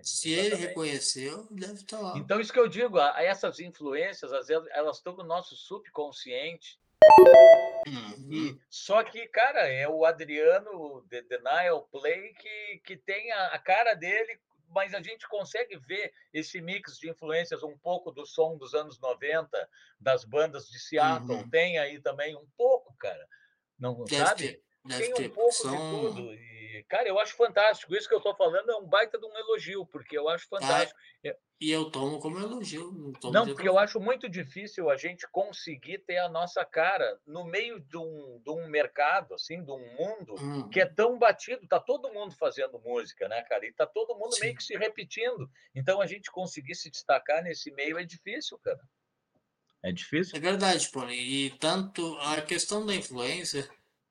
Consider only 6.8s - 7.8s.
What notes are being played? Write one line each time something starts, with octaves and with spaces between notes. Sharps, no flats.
D#5
A5
F#4
C5
E5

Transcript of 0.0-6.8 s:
se ele exatamente. reconheceu, deve estar lá. Então, isso que eu digo, essas influências, às vezes, elas estão no nosso subconsciente.